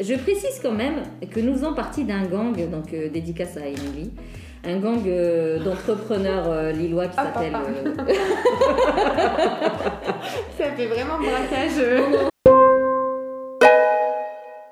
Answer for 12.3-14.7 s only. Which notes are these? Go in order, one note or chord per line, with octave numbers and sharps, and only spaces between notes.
C5
B4 D#5 G#5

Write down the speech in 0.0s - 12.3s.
Je précise quand même que nous faisons partie d'un gang, donc euh, dédicace à Emily un gang euh, d'entrepreneurs euh, lillois qui ah, s'appelle. Euh, Ça fait vraiment braquage.